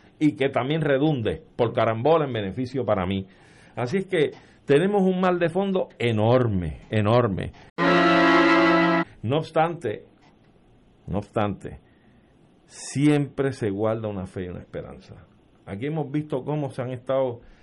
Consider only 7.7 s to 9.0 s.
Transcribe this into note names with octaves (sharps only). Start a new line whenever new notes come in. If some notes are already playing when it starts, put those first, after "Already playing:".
F3 C#4 E4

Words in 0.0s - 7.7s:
y que también redunde por carambola en beneficio para mí. Así es que tenemos un mal de fondo enorme, enorme.